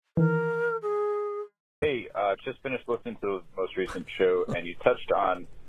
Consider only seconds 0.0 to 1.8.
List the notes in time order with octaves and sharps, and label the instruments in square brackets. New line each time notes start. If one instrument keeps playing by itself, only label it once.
[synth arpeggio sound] D#3 E3 [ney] A#4
[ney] G#4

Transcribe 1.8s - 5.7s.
Hey, uh, just finished listening to the most recent show, and you touched on